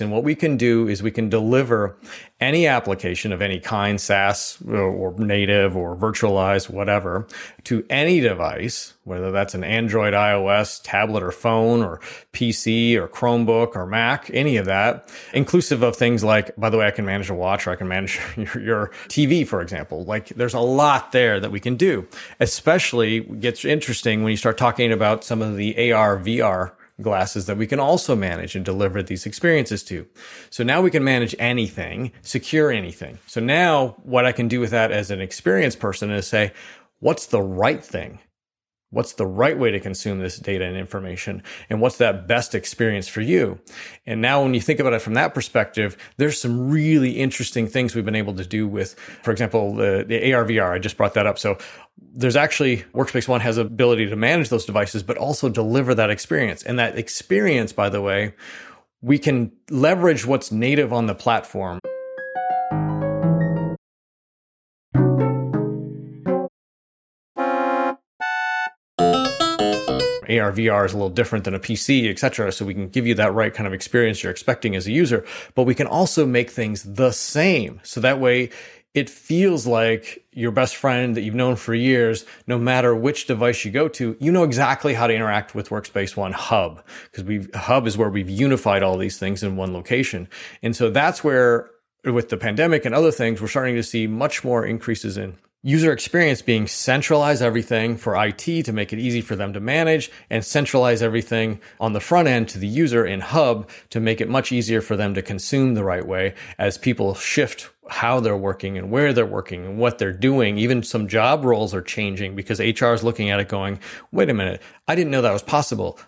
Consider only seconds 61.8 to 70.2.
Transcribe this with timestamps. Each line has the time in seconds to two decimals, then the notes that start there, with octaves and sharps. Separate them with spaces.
61.84 C5
62.18 G#6
62.35 F#5
62.50 F5
62.71 G#1
62.89 B5
63.01 C#5
63.22 E3
63.40 A#6
63.56 A#4
64.94 C3 F#3 D4 D#4
65.18 C4 A4
65.53 D#3 G#3 D#4
66.26 F#3 C4
67.38 C4 C#4 F4
68.21 F#5 A5
68.99 F2
69.13 C4
69.25 C#5
69.40 E4
69.59 G#2
69.73 C5
69.88 C2
70.00 B4